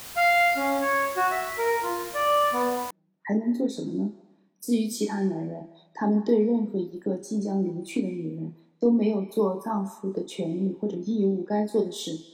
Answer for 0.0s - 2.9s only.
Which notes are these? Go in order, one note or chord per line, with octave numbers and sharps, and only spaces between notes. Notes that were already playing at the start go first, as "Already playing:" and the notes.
F5
C#4
C#5
F#4
E5
A#4
F4
D5
B3